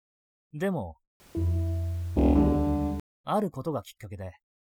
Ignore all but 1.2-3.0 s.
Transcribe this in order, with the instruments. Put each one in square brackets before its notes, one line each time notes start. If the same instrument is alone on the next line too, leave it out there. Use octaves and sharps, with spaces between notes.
[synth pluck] F2 E4
[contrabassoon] E1 [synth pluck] C#2
[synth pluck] D#2 G3 G#3 [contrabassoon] D3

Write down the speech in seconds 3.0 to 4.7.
あることがきっかけで、